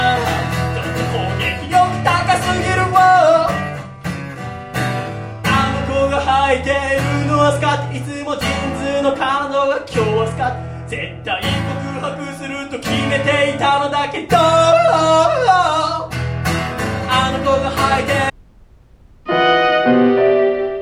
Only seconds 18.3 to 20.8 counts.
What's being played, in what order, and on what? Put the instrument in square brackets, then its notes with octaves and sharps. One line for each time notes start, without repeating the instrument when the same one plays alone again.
[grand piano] E3 F4 [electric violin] D#5 F#5
[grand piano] B2 C5 [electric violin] G4
[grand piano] D5 E5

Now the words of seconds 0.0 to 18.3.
あちょっと攻撃力高すぎるわあの子が履いてるのはスカート。いつもジーンズの彼女が今日はスカート。絶対告白すると決めていたのだけど。あの子が履いて